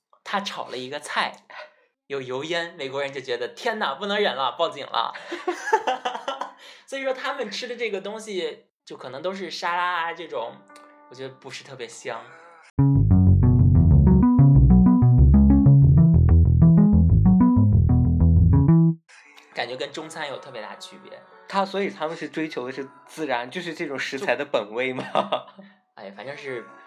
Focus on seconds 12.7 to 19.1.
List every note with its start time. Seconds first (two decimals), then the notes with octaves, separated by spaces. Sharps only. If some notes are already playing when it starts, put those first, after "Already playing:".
12.79 C#3
12.95 G#1
13.11 F#2
13.27 F#1
13.43 B2
13.59 F#1
13.75 E2
13.91 C#2
14.07 F#3
14.23 B3
14.39 C#3
14.55 B1
14.70 F#3
14.86 B3
15.02 B2
15.18 C#2
15.34 G#3
15.50 C#4
15.66 C#3
15.82 E1
15.97 E3
16.14 E1
16.30 E2
16.45 E1
16.62 E3
16.78 G#3
16.93 E2
17.10 G#1
17.26 F#3
17.41 B3
17.57 G#2
17.73 E1
17.89 B2
18.05 E1
18.20 E2
18.36 G#1
18.53 C#3
18.68 E3